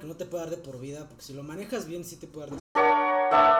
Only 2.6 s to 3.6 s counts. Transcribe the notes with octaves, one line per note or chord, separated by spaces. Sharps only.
D4 A#4 C#5 F#5
D4 B4 E5 F#5